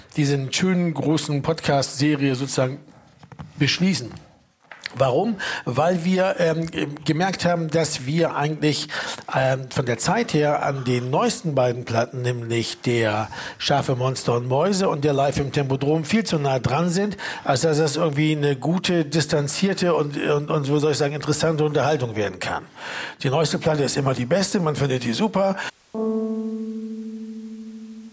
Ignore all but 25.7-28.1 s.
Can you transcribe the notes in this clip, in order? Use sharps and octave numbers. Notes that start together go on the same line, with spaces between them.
A3 A#3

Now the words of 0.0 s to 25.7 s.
diesen schönen großen Podcast-Serie sozusagen beschließen. Warum? Weil wir ähm, gemerkt haben, dass wir eigentlich ähm, von der Zeit her an den neuesten beiden Platten, nämlich der Schafe Monster und Mäuse und der Live im Tempodrom, viel zu nah dran sind, als dass das irgendwie eine gute, distanzierte und, und, und so soll ich sagen, interessante Unterhaltung werden kann. Die neueste Platte ist immer die beste, man findet die super,